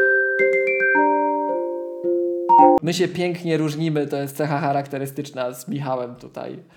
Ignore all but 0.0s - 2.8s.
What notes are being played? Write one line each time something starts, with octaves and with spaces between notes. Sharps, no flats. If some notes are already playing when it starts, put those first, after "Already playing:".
Already playing: G4 C5 G6
G4 C5 C7
C7
D7
G6
D4 G4 D5 A#5
F4 C5
F4 C5
A#5
D4 F4 C5 G5